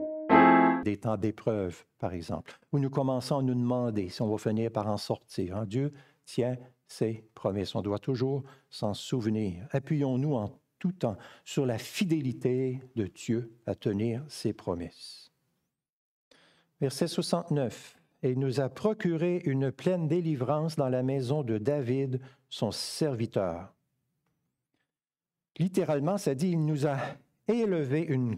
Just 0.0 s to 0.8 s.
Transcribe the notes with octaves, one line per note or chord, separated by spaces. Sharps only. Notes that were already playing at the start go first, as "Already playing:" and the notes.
Already playing: D#4
F3 A3 C4 E4 G#4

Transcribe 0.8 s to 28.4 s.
des temps d'épreuve, par exemple, où nous commençons à nous demander si on va finir par en sortir. Hein. Dieu tient ses promesses. On doit toujours s'en souvenir. Appuyons-nous en tout temps sur la fidélité de Dieu à tenir ses promesses. Verset 69. Et il nous a procuré une pleine délivrance dans la maison de David, son serviteur. Littéralement, ça dit, il nous a élevé une